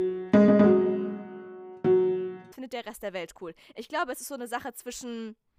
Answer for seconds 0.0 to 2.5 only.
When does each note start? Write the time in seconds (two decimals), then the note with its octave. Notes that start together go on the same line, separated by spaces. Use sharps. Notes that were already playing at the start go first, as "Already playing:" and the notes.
Already playing: F#3
0.33 G#3
0.48 G#3
0.59 G#3
0.64 F#3
1.84 F#3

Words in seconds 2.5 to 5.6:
findet der Rest der Welt cool. Ich glaube, es ist so eine Sache zwischen